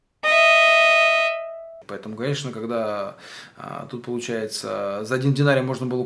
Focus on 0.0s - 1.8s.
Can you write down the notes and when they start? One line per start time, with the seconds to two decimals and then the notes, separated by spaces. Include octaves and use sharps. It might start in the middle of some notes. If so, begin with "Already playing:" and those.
0.24 D#5 E5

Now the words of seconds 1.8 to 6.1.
Поэтому, конечно, когда тут получается за один динарий можно было